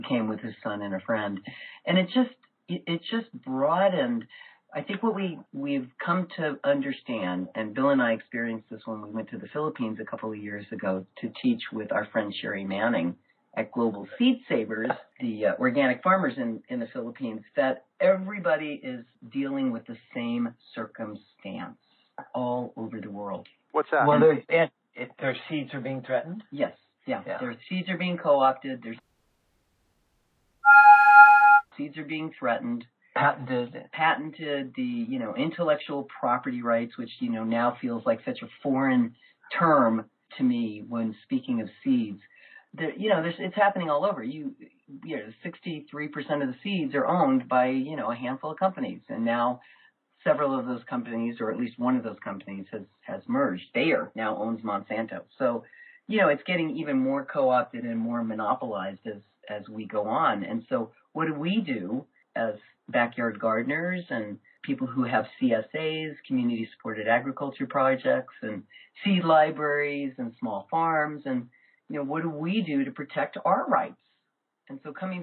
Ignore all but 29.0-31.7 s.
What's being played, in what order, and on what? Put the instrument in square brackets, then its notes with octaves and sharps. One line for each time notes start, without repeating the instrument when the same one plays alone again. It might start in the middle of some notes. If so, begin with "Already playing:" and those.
[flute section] G#5 F6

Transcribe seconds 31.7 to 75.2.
seeds are being threatened. patented. patented the you know intellectual property rights, which you know now feels like such a foreign term to me when speaking of seeds. There, you know, there's, it's happening all over. You, you know, 63% of the seeds are owned by you know a handful of companies, and now several of those companies, or at least one of those companies, has has merged. Bayer now owns Monsanto, so you know it's getting even more co-opted and more monopolized as as we go on. And so, what do we do as backyard gardeners and people who have CSAs, community supported agriculture projects and seed libraries and small farms and you know what do we do to protect our rights? And so coming